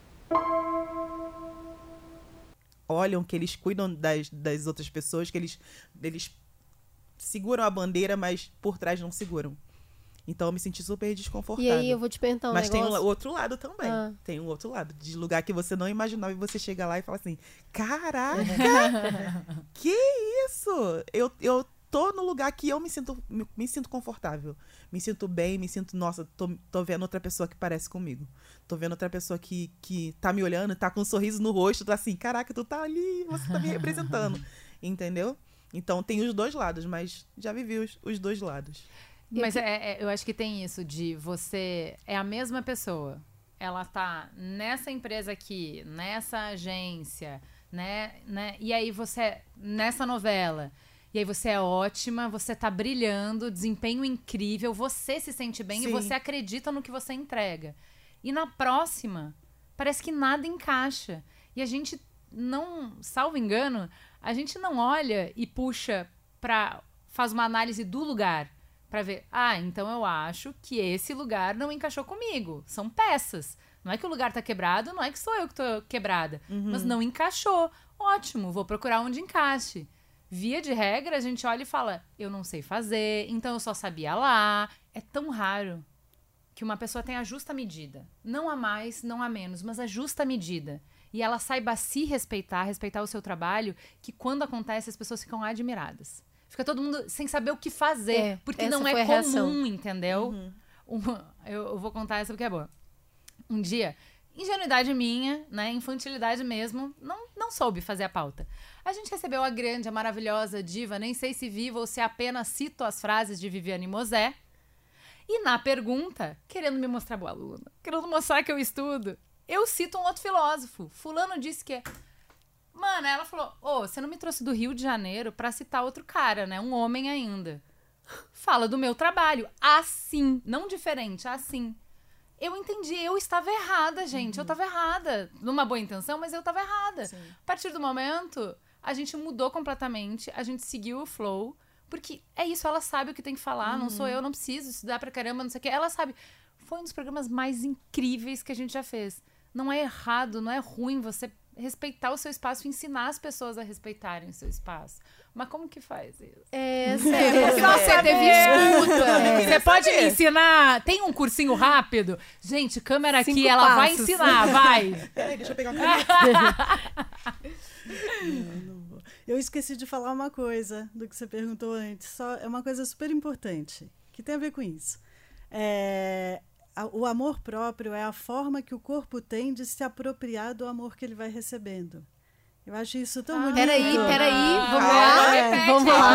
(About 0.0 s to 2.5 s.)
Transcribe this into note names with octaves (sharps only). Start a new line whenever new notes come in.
E4 C6